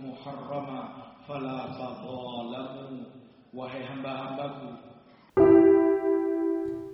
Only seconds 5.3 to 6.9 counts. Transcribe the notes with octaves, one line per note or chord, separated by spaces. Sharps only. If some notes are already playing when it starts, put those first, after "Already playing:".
E4 G4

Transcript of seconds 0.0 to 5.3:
muharrama fala tadhalamu wahai hamba-hambaku